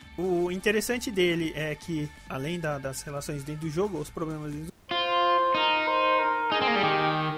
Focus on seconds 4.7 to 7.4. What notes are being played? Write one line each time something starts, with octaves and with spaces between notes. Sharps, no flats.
F4 C5
D#4 A#4
C5
A#4
D#4 G#4
C4
A#3
G3
D#3 G4